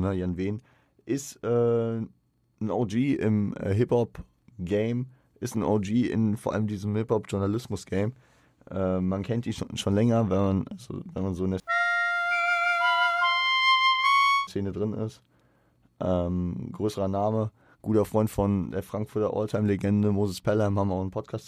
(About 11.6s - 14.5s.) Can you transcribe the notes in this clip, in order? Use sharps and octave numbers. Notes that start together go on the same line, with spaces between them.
F5 A#6
D7
B5
C6
C#6